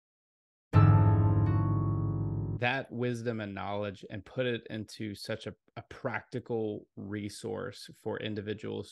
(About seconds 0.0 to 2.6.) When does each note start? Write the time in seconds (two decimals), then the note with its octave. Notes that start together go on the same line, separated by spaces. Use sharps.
0.73 A1 F2 G#2 D3 A5 E6
1.46 F#4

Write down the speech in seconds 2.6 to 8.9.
that wisdom and knowledge and put it into such a, a practical resource for individuals